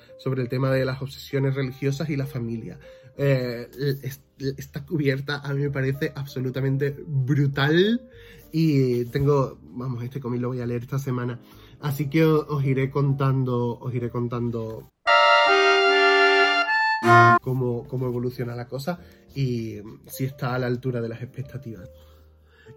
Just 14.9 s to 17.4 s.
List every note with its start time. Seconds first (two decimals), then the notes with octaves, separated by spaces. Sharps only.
15.07 D5 E5 F5 A#5
15.48 D#4 G4
15.88 D4
16.67 A5
17.04 A#2 D#4 F4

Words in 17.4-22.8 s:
cómo, cómo evoluciona la cosa y si está a la altura de las expectativas.